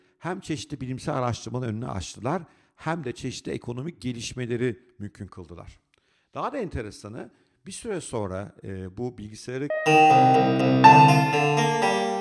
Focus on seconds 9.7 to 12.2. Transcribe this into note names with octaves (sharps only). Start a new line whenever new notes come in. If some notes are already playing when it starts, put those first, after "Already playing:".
Already playing: D#5
D#3
C2
C2
C2
D3 A5
F4
D3
A#3
G3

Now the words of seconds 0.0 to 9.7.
hem çeşitli bilimsel araştırmanın önüne açtılar hem de çeşitli ekonomik gelişmeleri mümkün kıldılar. Daha da enteresanı bir süre sonra e, bu bilgisayarı